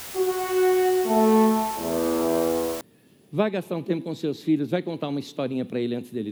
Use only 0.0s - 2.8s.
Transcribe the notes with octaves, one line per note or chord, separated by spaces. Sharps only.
F#4
A3
E2